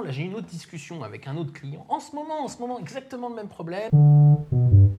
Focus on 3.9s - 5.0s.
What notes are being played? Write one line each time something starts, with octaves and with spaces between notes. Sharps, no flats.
D3
B2
G2